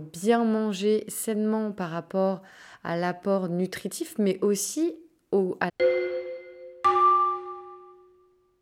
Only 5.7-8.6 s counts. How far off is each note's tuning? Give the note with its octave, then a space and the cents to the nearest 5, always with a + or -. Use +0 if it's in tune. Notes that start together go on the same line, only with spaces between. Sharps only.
F#4 -45 C5 -25
F#4 -30 G#5 -40 D6 +5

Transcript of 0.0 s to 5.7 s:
bien manger sainement par rapport à l'apport nutritif, mais aussi à